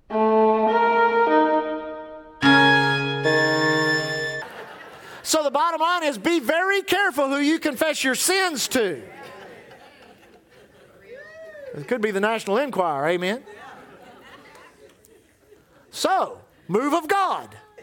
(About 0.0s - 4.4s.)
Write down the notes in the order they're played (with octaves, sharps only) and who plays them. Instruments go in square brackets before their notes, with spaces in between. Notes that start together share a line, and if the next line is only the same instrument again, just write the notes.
[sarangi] A3
A#4
D#4
[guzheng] C#3 C#4 A#4 [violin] G#5 G#6
[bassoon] D#3 [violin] A6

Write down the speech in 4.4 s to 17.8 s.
So the bottom line is be very careful who you confess your sins to. It could be the National Enquirer, amen. So, move of God.